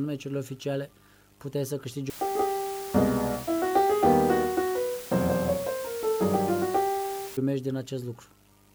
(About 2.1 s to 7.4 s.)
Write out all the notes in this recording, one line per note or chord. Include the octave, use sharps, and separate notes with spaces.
G4
G#4
G4
C2 B2 G#3 B3
E4
F#4
G4
G#4
D#2 D#3 G3 B3 G4
F#4
F#4
B4
F1 E2 B2 F#3 C5
C5
C#5
C5
A#4
A4
G2 D#3 F#3 G#4
G4
F4
F#4
G4